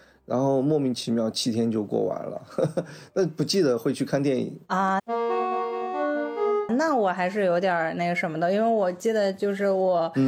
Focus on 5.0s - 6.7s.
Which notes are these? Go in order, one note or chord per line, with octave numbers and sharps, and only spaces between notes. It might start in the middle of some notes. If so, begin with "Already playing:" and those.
A#3
F#4
A#3
F#4
D4
A#3
G#4